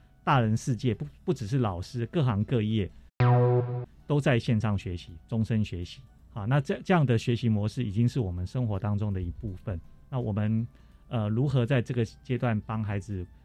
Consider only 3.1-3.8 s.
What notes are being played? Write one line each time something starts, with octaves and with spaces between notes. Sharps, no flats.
B2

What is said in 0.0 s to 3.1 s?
大人世界，不不只是老师，各行各业